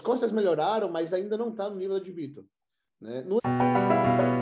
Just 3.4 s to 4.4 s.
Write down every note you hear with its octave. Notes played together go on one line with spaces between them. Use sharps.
B2 G5
B3 G5
G3 F#5
E4 F5
B2 F5
B3 C#5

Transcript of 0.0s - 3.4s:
costas melhoraram, mas ainda não está no nível de Vitor. Né? No